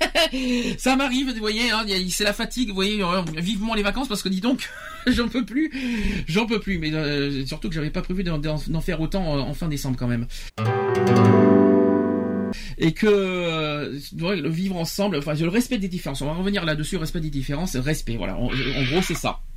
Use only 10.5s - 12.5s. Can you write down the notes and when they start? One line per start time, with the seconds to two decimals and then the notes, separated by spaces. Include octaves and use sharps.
10.58 A2
10.65 B2 G4
10.88 F#4
10.95 G2
11.07 B2 B3
11.16 A2
11.25 G2
11.32 A3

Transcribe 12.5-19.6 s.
et que euh, le vivre ensemble, enfin le respect des différences, on va revenir là-dessus, respect des différences, respect, voilà, en, gros c'est ça.